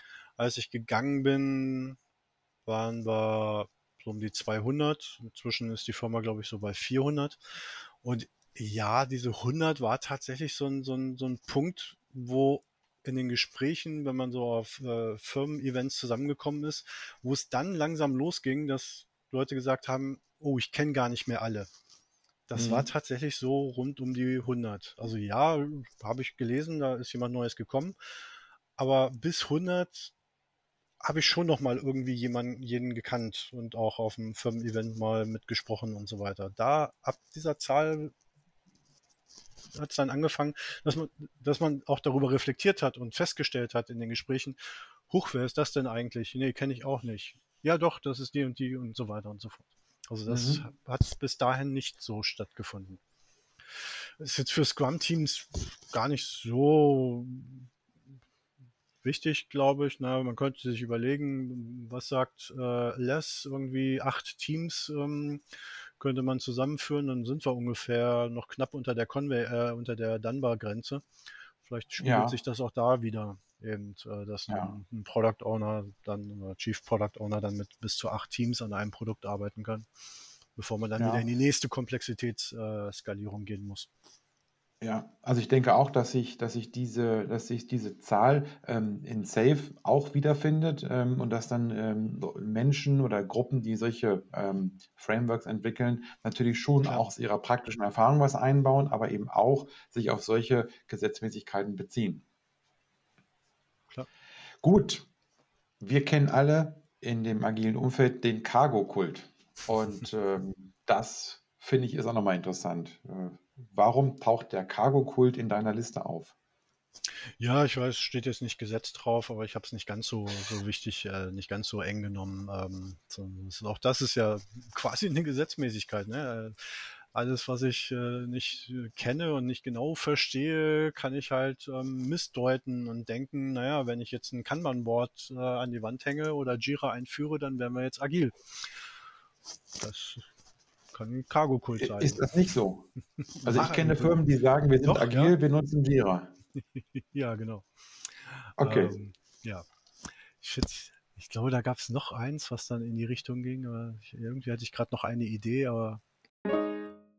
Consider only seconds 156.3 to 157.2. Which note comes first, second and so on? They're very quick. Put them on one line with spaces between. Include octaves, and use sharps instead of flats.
G#3 C#5 D#4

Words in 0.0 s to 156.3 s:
Als ich gegangen bin, waren wir so um die 200. Inzwischen ist die Firma, glaube ich, so bei 400. Und ja, diese 100 war tatsächlich so ein, so ein, so ein Punkt, wo in den Gesprächen, wenn man so auf äh, Firmen-Events zusammengekommen ist, wo es dann langsam losging, dass Leute gesagt haben, oh, ich kenne gar nicht mehr alle. Das mhm. war tatsächlich so rund um die 100. Also ja, habe ich gelesen, da ist jemand Neues gekommen. Aber bis 100 habe ich schon noch mal irgendwie jemanden, jeden gekannt und auch auf dem Firmen-Event mal mitgesprochen und so weiter. Da, ab dieser Zahl hat es dann angefangen, dass man, dass man auch darüber reflektiert hat und festgestellt hat in den Gesprächen, huch, wer ist das denn eigentlich? Nee, kenne ich auch nicht. Ja, doch, das ist die und die und so weiter und so fort. Also das mhm. hat bis dahin nicht so stattgefunden. Das ist jetzt für Scrum-Teams gar nicht so wichtig, glaube ich. Na, man könnte sich überlegen, was sagt äh, Les, irgendwie acht Teams ähm, könnte man zusammenführen, dann sind wir ungefähr noch knapp unter der Conway, äh, unter der Dunbar-Grenze. Vielleicht spiegelt ja. sich das auch da wieder, eben, äh, dass ja. ein, ein, Product Owner dann, oder Chief Product Owner dann mit bis zu acht Teams an einem Produkt arbeiten kann, bevor man dann ja. wieder in die nächste Komplexitätsskalierung äh, gehen muss. Ja, also ich denke auch, dass sich, dass sich diese, dass sich diese Zahl ähm, in Safe auch wiederfindet ähm, und dass dann ähm, Menschen oder Gruppen, die solche ähm, Frameworks entwickeln, natürlich schon Klar. auch aus ihrer praktischen Erfahrung was einbauen, aber eben auch sich auf solche Gesetzmäßigkeiten beziehen. Klar. Gut, wir kennen alle in dem agilen Umfeld den Cargo-Kult und ähm, das finde ich ist auch nochmal interessant. Äh, Warum taucht der Cargo-Kult in deiner Liste auf? Ja, ich weiß, steht jetzt nicht gesetzt drauf, aber ich habe es nicht ganz so, so wichtig, äh, nicht ganz so eng genommen. Ähm, so, auch das ist ja quasi eine Gesetzmäßigkeit. Ne? Alles, was ich äh, nicht kenne und nicht genau verstehe, kann ich halt ähm, missdeuten und denken, naja, wenn ich jetzt ein Kanban-Board äh, an die Wand hänge oder Jira einführe, dann wären wir jetzt agil. Das kann Cargo-Kult sein. Ist das nicht so? Also ich kenne Firmen, die sagen, wir sind Doch, agil, ja. wir nutzen Jira. ja, genau. Okay. Ähm, ja. Ich, find, ich glaube, da gab es noch eins, was dann in die Richtung ging. Aber ich, irgendwie hatte ich gerade noch eine Idee, aber